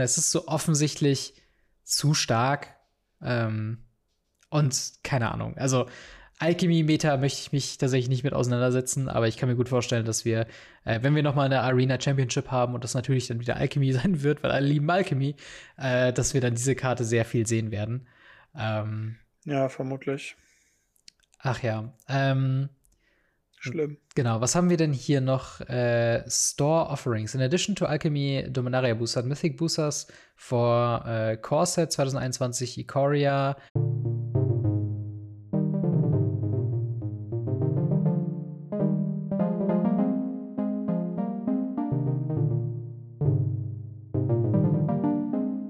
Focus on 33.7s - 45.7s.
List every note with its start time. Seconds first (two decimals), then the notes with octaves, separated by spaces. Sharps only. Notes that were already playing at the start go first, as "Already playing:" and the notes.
33.75 A#2 D3
34.05 A#2
34.35 G#2 C3
34.50 A#2
34.64 G#2
35.53 D#3 G3
35.74 G3
35.83 D3 F3
35.93 C3 D#3
36.03 A#2 D3
36.13 G#2 C3
36.43 G#2
36.53 C3
36.58 A#2
36.73 A#2
37.02 G#2
37.32 A#2
37.47 G#2 C3
37.61 C3 D#3
37.76 D3 F3
37.91 D#3 G3
38.06 D3 F3
38.72 G#3
38.80 D#3 G3
39.31 G3
39.39 F3 G#3
39.61 G3
39.69 F3 G#3
39.84 G3 A#3
39.98 G#3 C4
40.58 G#3 C4
40.88 F3 G#3
41.18 G3 A#3
41.47 G#3 C4
41.77 A#3 D4
41.92 C3 D#3
42.06 C3 D#3
42.30 D#3
42.37 A#2 D3
42.51 A#2
43.21 D3
43.25 G#2 C3
44.14 G#2 C3
44.29 A#2
44.44 G#2
44.54 D#3 G3
44.64 D3 F3
44.74 D#3 G3
44.88 G3 A#3
45.04 A#3 D4
45.33 G#3 C4